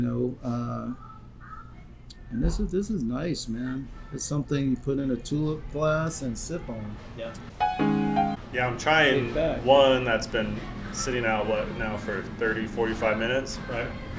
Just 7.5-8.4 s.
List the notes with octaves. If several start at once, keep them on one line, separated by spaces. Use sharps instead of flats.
F#5 G#5
D#3 G#3 C#4
F5 G5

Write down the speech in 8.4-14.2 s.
Yeah, I'm trying one that's been sitting out what now for 30, 45 minutes, Right.